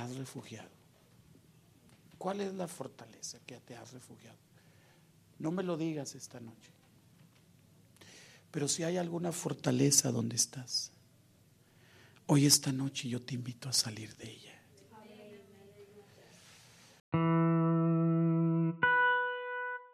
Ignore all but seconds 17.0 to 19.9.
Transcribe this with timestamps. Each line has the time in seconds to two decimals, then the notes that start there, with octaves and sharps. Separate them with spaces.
17.14 E3
18.83 B4